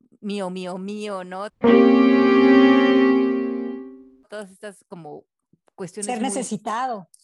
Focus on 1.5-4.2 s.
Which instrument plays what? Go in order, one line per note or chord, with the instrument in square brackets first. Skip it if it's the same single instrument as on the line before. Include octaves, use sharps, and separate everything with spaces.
[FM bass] A#3 [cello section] C4 C#4 G4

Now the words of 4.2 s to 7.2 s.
Todas estas como cuestiones. Ser necesitado.